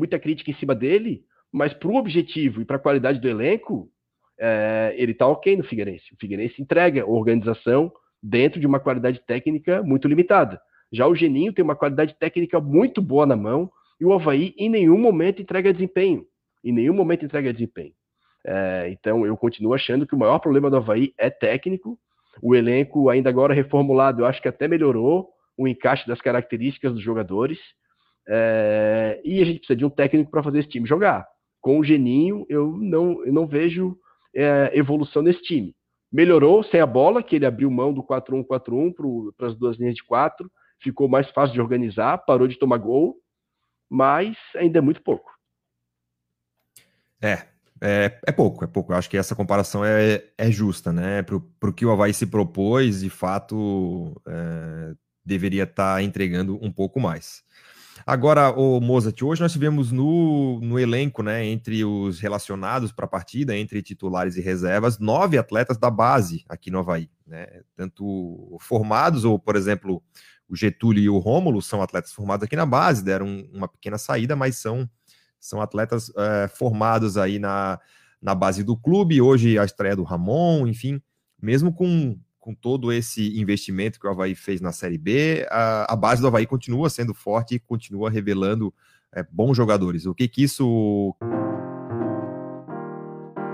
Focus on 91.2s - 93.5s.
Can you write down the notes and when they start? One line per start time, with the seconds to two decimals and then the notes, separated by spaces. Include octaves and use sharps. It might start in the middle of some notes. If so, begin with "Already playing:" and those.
91.21 A#2
91.31 A2 C3 F3 C4 D#4
91.90 A#2
92.00 A2 C3 F3 C4 D#4
92.68 D#3 G3 A#3 F4
93.36 D#3 G3 A#3 F4